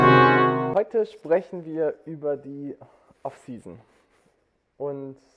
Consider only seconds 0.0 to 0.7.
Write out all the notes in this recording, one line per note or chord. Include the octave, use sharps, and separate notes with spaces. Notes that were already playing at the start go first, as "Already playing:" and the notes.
Already playing: C3 D#3 G#3 C#4 F#4 C5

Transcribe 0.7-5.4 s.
Heute sprechen wir über die Off-Season und